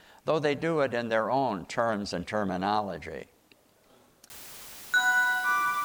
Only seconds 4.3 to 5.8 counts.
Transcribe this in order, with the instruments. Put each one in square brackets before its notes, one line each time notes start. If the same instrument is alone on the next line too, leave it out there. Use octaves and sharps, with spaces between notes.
[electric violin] F#5 B5 [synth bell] F#6
[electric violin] B5 D6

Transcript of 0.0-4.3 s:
though they do it in their own terms and terminology.